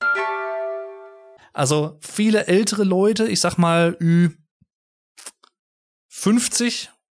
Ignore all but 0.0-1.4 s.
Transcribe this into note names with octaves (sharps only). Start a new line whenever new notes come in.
A#3 D4 F6
G4 E5 A5 C#6